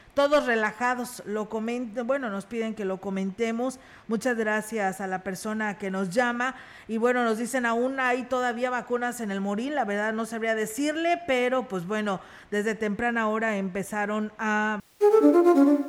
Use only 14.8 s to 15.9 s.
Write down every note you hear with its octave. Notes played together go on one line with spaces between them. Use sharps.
G#4
A4
D4
F4
F4
C#4
D4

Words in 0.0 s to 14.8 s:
todos relajados, lo comenten, bueno, nos piden que lo comentemos. Muchas gracias a la persona que nos llama. Y bueno, nos dicen aún hay todavía vacunas en el Morín, la verdad no sabría decirle, pero pues bueno, desde temprana hora empezaron a